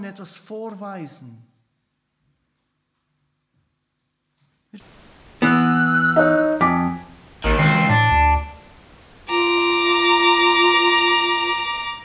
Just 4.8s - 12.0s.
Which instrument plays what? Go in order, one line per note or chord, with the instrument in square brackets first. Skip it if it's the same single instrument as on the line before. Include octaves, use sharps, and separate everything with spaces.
[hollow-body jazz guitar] E3 B3 [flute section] E6 F#6
[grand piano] D#4 C#5
[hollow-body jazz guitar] F2 [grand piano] G#5 D6 B6
[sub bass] A1 [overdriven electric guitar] D#2 D#3
[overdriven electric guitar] C#2 C4 [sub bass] D#3
[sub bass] E3
[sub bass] A2 [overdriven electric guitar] D4
[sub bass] D2
[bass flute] F4 [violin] A#5 D6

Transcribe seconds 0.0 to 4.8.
etwas vorweisen. Wir